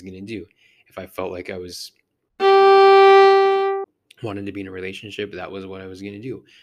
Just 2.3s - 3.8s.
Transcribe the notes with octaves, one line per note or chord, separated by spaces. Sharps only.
G4